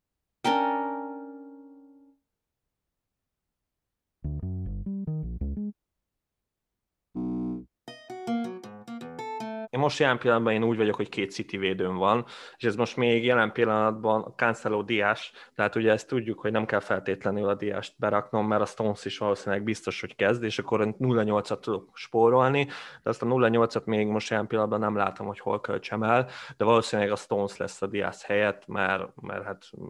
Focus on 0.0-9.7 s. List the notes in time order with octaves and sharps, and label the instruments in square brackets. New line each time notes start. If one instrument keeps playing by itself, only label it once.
[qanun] C#4 D4 A#4 G5
[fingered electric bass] D2
F#2
G1
G3
D#3
A#1
C#2
G#3
[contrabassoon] B1
[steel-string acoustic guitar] D#5
F#4
A#3
F#3
G#2
A#3
E2
A4
A3